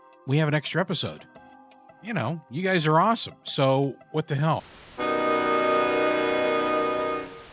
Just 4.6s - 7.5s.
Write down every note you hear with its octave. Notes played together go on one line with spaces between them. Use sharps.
F#2 B2 D#3 G3 B3 D#4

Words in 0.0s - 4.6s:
We have an extra episode. You know, you guys are awesome. So, what the hell?